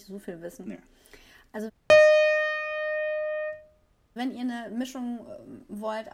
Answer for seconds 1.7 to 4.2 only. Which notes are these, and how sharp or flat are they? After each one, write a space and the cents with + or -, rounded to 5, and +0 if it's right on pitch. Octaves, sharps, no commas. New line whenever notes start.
D#5 -30